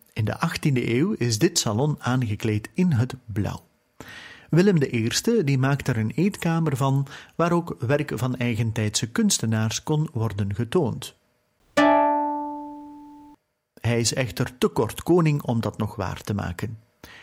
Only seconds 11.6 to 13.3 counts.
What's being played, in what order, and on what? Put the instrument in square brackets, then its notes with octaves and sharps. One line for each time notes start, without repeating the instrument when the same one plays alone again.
[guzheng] D4 D5 E5 G#5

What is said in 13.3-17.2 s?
Hij is echter te kort koning om dat nog waar te maken.